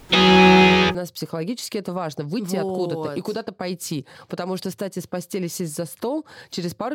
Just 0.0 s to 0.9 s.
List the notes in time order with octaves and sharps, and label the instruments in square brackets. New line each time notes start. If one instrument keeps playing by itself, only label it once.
[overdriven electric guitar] E3 G#4 [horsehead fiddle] F#3